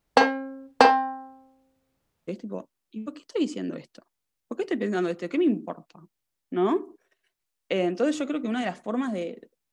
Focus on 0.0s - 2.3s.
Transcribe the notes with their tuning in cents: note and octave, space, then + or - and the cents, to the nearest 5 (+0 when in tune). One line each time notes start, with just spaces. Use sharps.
C4 +45
C4 +20